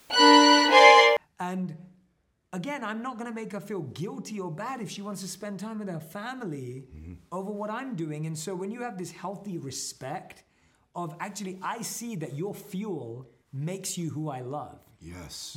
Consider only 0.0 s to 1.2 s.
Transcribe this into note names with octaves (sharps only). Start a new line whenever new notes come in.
D4 A#4 B5 F#6
A#4 C5 D5 G#5 C6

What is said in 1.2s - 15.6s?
And again, I'm not going to make her feel guilty or bad if she wants to spend time with her family mm-hmm. over what I'm doing. And so when you have this healthy respect of actually, I see that your fuel makes you who I love, Yes.